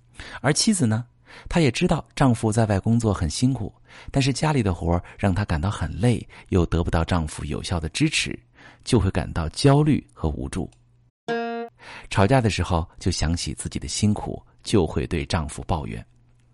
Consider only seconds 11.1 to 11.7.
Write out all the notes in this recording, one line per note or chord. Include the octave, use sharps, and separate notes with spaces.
A#3